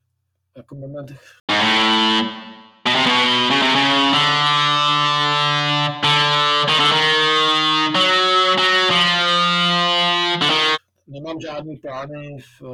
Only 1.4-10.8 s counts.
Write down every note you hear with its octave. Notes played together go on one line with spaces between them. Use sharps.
G#2
A2
B2
C3
B2
C#3
C3
C#3
D3
D3
D#3
D3
D#3
F#3
F#3
F3
D3
D#3